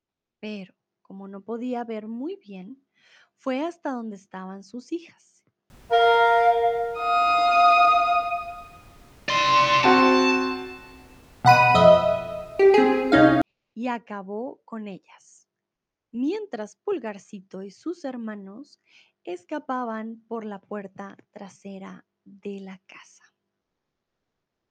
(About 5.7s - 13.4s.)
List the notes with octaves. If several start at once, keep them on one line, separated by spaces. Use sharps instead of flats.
A#4 F5
F5 D#6
D5 C6
C4 F#4 A5
B2 F#5 B5 D#7
F2 D#5 E5
G4
C4 G#4
C2 C#4 D#4 F5